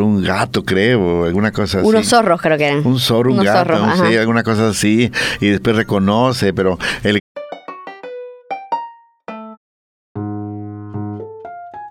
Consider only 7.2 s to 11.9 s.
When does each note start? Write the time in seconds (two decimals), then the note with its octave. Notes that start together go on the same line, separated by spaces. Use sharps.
7.36 D5
7.52 F#5
7.68 F#4
7.87 G4
8.03 B4
8.51 G5
8.72 A#5
9.28 A3
10.15 G#2
10.94 G#2
11.20 A4
11.45 F5
11.74 G#5